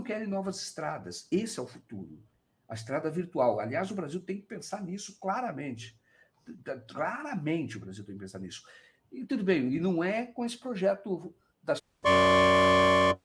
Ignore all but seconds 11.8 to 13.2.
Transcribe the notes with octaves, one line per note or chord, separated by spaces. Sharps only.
F#2 D5 C6 C#6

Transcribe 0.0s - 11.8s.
querem novas estradas. Esse é o futuro. A estrada virtual. Aliás, o Brasil tem que pensar nisso claramente. Claramente o Brasil tem que pensar nisso. E tudo bem, e não é com esse projeto das